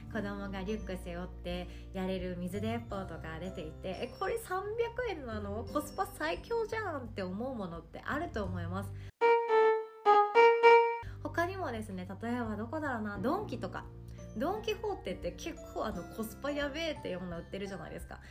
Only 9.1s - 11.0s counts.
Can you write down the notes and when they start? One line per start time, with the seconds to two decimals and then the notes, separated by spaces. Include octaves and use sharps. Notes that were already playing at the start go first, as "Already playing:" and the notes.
9.21 A#4
9.49 A4
10.06 G#4
10.35 A#4
10.63 A#4